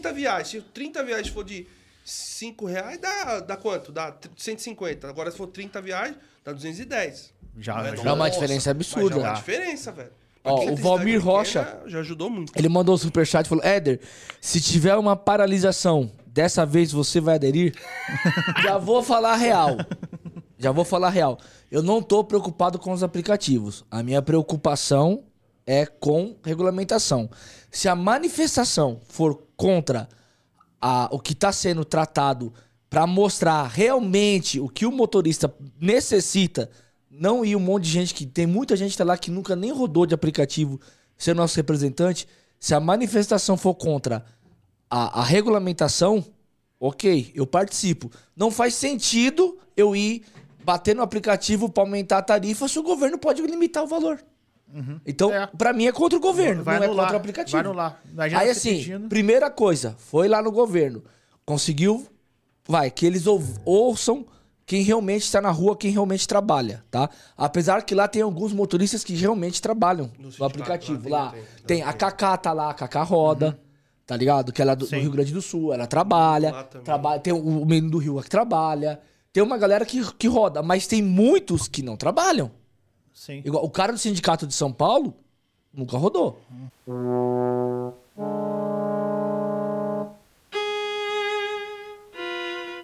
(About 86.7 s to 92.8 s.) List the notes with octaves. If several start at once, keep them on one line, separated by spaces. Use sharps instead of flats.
B2
D3 G#3
G#4
F4 B4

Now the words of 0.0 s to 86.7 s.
30 viagens. Se 30 viagens for de 5 reais, dá, dá quanto? Dá 150. Agora, se for 30 viagens, dá 210. Já, Não já- É uma diferença absurda. Já é uma diferença, velho. Ó, o Valmir Rocha- Já ajudou muito. Ele mandou um superchat e falou: Éder, se tiver uma paralisação, dessa vez você vai aderir? Já vou falar real. Já vou falar real. Eu não tô preocupado com os aplicativos. A minha preocupação é com regulamentação. Se a manifestação for contra a- o que está sendo tratado para mostrar realmente o que o motorista necessita, não ir um monte de gente que tem muita gente tá lá que nunca nem rodou de aplicativo ser nosso representante. Se a manifestação for contra a, a regulamentação, ok, eu participo. Não faz sentido eu ir bater no aplicativo para aumentar a tarifa se o governo pode limitar o valor. Então, É. pra mim é contra o governo, Vai não é anular, contra o aplicativo. vai anular. Aí assim, pedindo. primeira coisa, foi lá no governo, conseguiu, vai, que eles ou- ouçam quem realmente está na rua, quem realmente trabalha, tá? Apesar que lá tem alguns motoristas que realmente trabalham no, sindicato, aplicativo. lá Lá tem, tem, tem, a tem. Kaká tá lá, a Kaká roda, tá ligado? Que ela é do, do. Rio Grande do Sul, ela trabalha, trabalha tem o, o menino do Rio que trabalha, tem uma galera que, que roda, mas tem muitos que não trabalham. Sim. Igual o cara do sindicato de São Paulo nunca rodou.